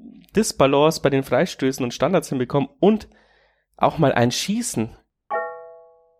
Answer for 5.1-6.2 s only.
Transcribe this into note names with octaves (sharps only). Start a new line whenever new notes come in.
B4 E5 G#5 C#6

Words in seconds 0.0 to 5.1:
Disbalance bei den Freistößen und Standards hinbekommen und auch mal ein Schießen.